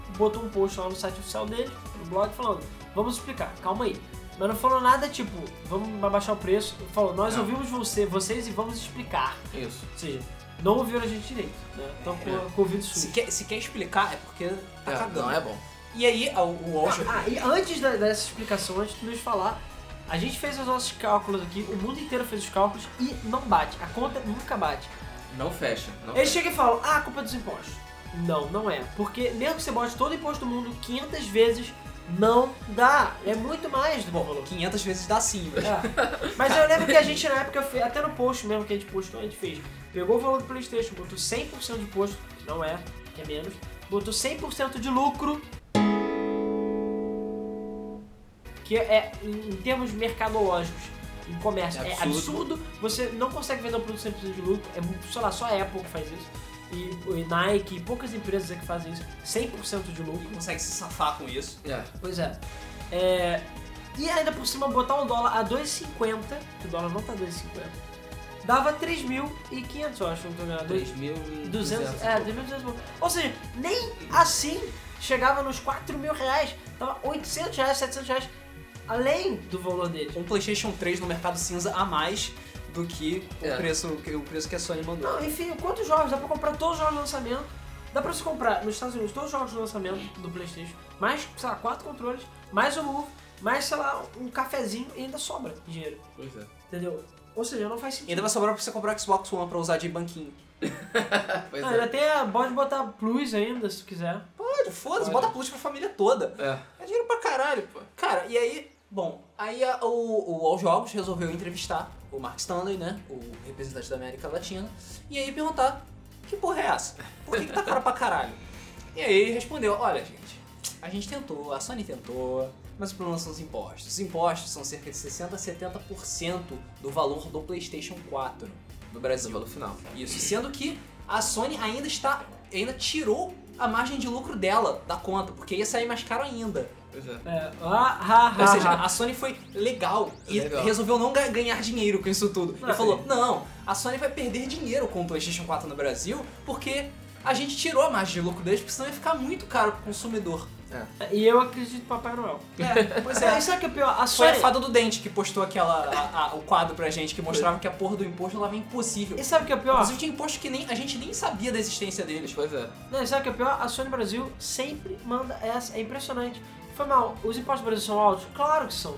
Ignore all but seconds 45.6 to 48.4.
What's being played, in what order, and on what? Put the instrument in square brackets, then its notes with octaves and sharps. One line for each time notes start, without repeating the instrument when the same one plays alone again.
[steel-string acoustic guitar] G#3 B3 C#4 E4 G#4 A4